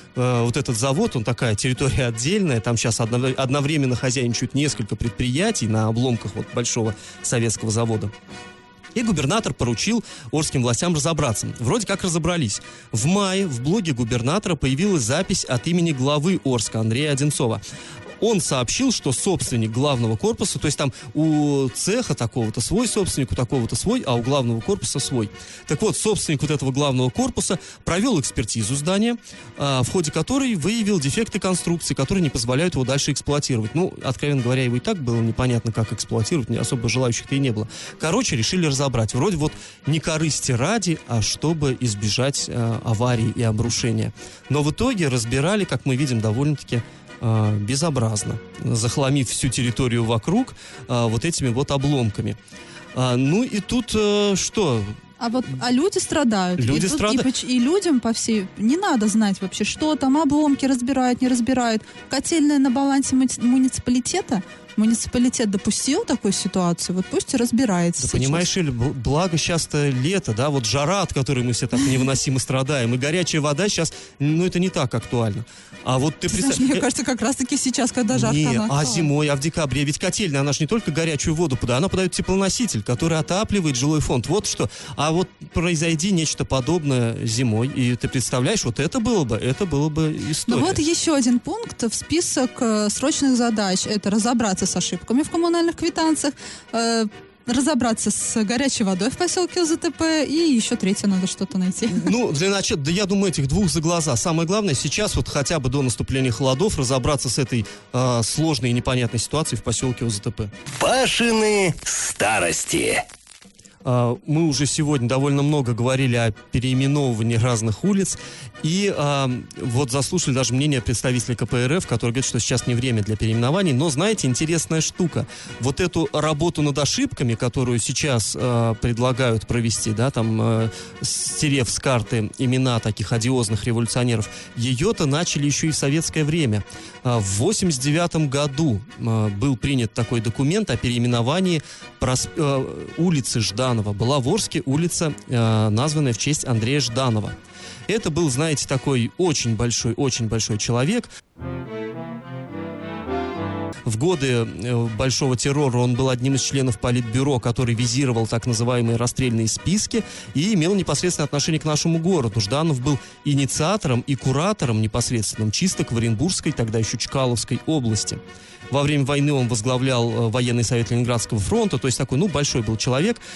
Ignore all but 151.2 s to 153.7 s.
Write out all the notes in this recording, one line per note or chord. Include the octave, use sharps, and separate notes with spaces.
E2 C3 F3
A#2 A3 E4
C3 E3 A#3
C3 F3 C4
G2 E3 A#3 D4
G2 E3 A3
E2 C3 G3 D4 F4
G2 E3 A3 D4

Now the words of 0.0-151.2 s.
э, вот этот завод, он такая территория отдельная, там сейчас одно- одновременно хозяйничают несколько предприятий на обломках вот большого советского завода. И губернатор поручил Орским властям разобраться. Вроде как разобрались. В мае в блоге губернатора появилась запись от имени главы Орска Андрея Одинцова. Он сообщил, что собственник главного корпуса, то есть там у цеха такого-то свой собственник, у такого-то свой, а у главного корпуса свой. Так вот, собственник вот этого главного корпуса провел экспертизу здания, а, в ходе которой выявил дефекты конструкции, которые не позволяют его дальше эксплуатировать. Ну, откровенно говоря, его и так было непонятно, как эксплуатировать, не особо желающих-то и не было. Короче, решили разобрать. Вроде вот не корысти ради, а чтобы избежать э, аварии и обрушения. Но в итоге разбирали, как мы видим, довольно-таки э, безобразно, захламив всю территорию вокруг э, вот этими вот обломками. А, ну и тут э, что? А вот, а люди страдают. Люди и, тут- страда- и и людям по всей... Не надо знать вообще, что там, обломки разбирают, не разбирают. Котельная на балансе муни- муниципалитета. Муниципалитет допустил такую ситуацию, вот пусть и разбирается Да сейчас. понимаешь, бл- благо сейчас-то лето, да, вот жара, от которой мы все так невыносимо страдаем, и горячая вода сейчас, ну, это не так актуально. А вот ты Ты знаешь, представь... мне кажется, как раз-таки сейчас, когда жарко, Не, она а зимой, а в декабре, ведь котельная, она же не только горячую воду подает, она подает теплоноситель, который отапливает жилой фонд. Вот что. А вот произойди нечто подобное зимой, и ты представляешь, вот это было бы, это было бы история. Ну вот еще один пункт в список э, срочных задач. Это разобраться с ошибками в коммунальных квитанциях, э, разобраться с горячей водой в поселке ОЗТП и еще третье надо что-то найти. Ну, для начала, да я думаю, этих двух за глаза. Самое главное сейчас вот хотя бы до наступления холодов разобраться с этой э, сложной и непонятной ситуацией в поселке ОЗТП. Пашины старости. А, Мы уже сегодня довольно много говорили о переименовывании разных улиц. И а, вот заслушали даже мнение представителя КПРФ, который говорит, что сейчас не время для переименований. Но, знаете, интересная штука. Вот эту работу над ошибками, которую сейчас а, предлагают провести, да, там, а, стерев с карты имена таких одиозных революционеров, ее-то начали еще и в советское время. В 89 году был принят такой документ о переименовании э, улицы Жданова. Была в Орске улица, э, названная в честь Андрея Жданова. Это был, знаете, такой очень большой, очень большой человек.